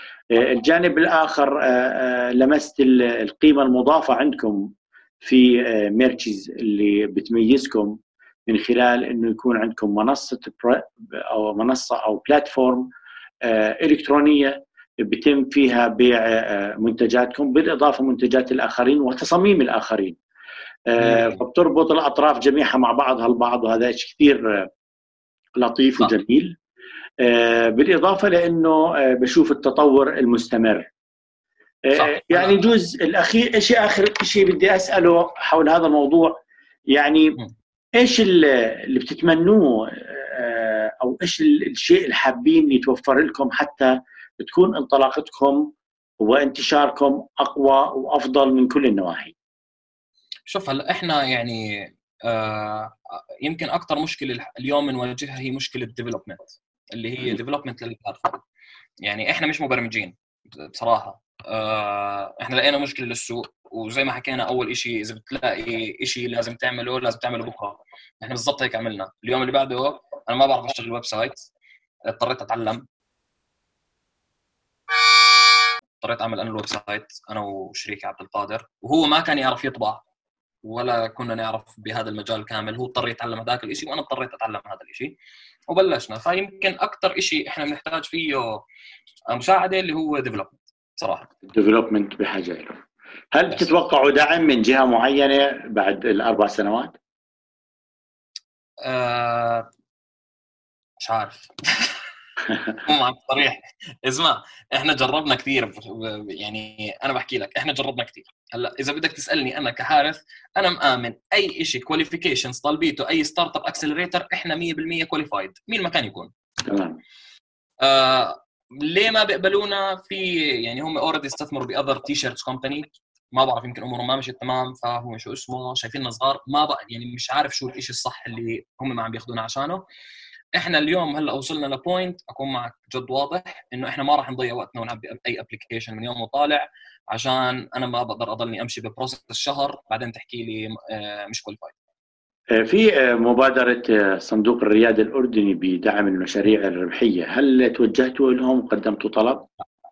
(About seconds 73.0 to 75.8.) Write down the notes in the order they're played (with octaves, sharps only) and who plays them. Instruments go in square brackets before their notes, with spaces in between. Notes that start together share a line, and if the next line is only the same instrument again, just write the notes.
[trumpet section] A#4 F#5 G#5 D6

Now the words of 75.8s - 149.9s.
اضطريت أعمل أنا ال website أنا وشريكي عبد القادر. وهو ما كان يعرف يطبع ولا كنا نعرف بهذا المجال كامل. هو اضطر يتعلم هذاك الشيء وأنا اضطريت أتعلم هذا الشيء وبلشنا. فيمكن أكثر شيء إحنا بنحتاج فيه مساعدة اللي هو ديفلوبمنت صراحة. ديفلوبمنت بحاجة له هل تتوقعوا دعم من جهة معينة بعد الأربع سنوات؟ آه مش عارف. معك صريح. اسمع إحنا جربنا كثير. يعني أنا بحكي لك إحنا جربنا كثير. هلأ إذا بدك تسألني أنا كحارث أنا مآمن أي شيء qualifications طالبيته أي startup accelerator إحنا 100% qualified مين ما كان يكون. تمام. آه ليه ما بيقبلونا في يعني هم already استثمروا ب other T-shirts company ما بعرف يمكن أمورهم ما مشيت تمام فهو شو اسمه شايفيننا صغار. ما بقى يعني مش عارف شو الشيء الصح اللي هم ما عم بياخذونا عشانه. إحنا اليوم هلأ وصلنا ل point أكون معك جد واضح إنه إحنا ما راح نضيع وقتنا ونعبي أي application من يوم وطالع عشان أنا ما بقدر أضلني أمشي ب process الشهر بعدين تحكي لي آه، مش qualified في آه، مبادرة صندوق الريادة الأردني بدعم المشاريع الربحية هل توجهتوا لهم وقدمتوا طلب؟